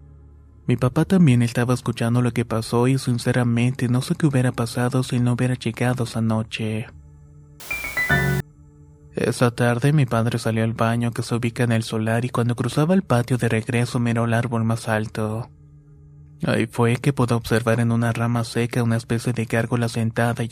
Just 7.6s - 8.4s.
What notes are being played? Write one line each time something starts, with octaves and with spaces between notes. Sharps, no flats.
D7
C#7
B6
C#2 C#3 F#3 F#6 A6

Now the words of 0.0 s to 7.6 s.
Mi papá también estaba escuchando lo que pasó y sinceramente no sé qué hubiera pasado si no hubiera llegado esa noche.